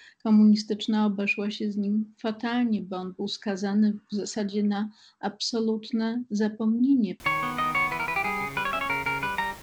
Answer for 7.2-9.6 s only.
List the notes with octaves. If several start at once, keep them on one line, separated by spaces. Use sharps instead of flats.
D#3 C#5
B3
D#3 D#5
B3 C#5
E3 B4
A#4
E3 B4
G4
G3 G#4
C#3
G3 B4
C#5
C#4 E5
C#5
C#3 A#4
C#3 A#4
G3 B4
G3 A#5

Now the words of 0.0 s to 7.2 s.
komunistyczna obeszła się z nim fatalnie, bo on był skazany w zasadzie na absolutne zapomnienie